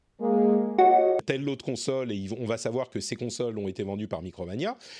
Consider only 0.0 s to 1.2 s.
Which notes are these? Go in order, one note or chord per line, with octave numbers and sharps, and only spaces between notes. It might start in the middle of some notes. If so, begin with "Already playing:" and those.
G#3 A#3
F#4 G4 C#5 D#5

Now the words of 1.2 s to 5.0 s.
telle autre console et on va savoir que ces consoles ont été vendues par Micromania.